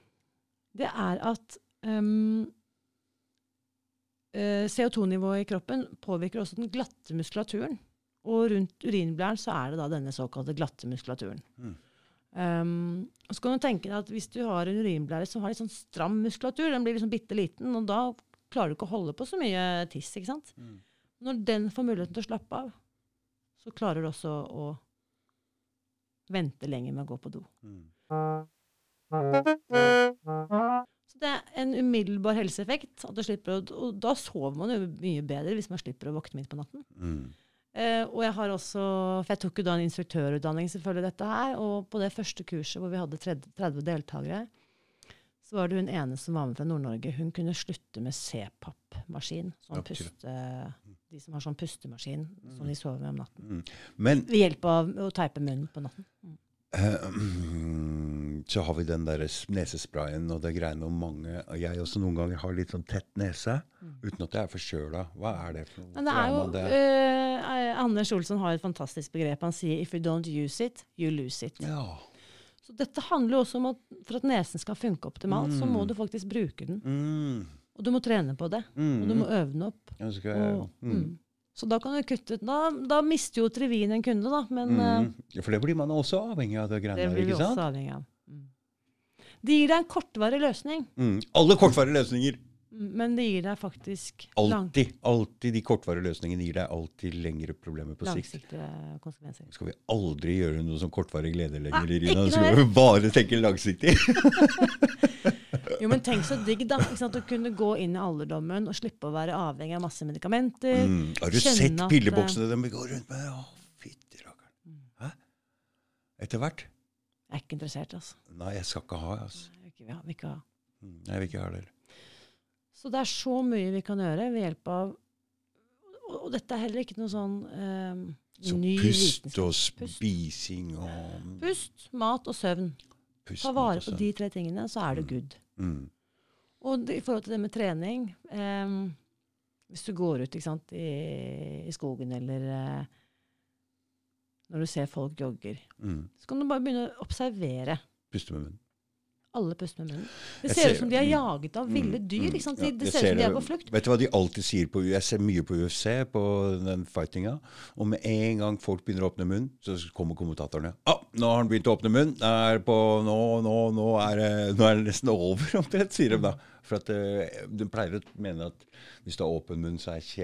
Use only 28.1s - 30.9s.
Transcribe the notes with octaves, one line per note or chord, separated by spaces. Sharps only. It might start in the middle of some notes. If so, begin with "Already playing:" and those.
Already playing: D#3
D#3
C#3
C#4
D#4
C#3 B3
D#3
G#3
A#3
B3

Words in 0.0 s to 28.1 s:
det er at um, eh, CO2-nivået i kroppen påvirker også den glatte muskulaturen. Og rundt urinblæren så er det da denne såkalte glatte muskulaturen. Mm. Um, og så kan du tenke deg at Hvis du har en urinblære som har litt sånn stram muskulatur, den blir liksom bitte liten, og da klarer du ikke å holde på så mye tiss. ikke sant? Mm. Når den får muligheten til å slappe av, så klarer du også å vente lenger med å gå på do. Mm.